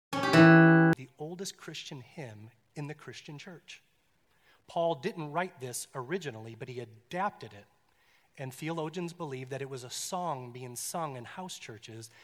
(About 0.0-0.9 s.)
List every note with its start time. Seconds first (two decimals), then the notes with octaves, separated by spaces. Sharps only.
0.13 C#4
0.23 G4
0.33 E3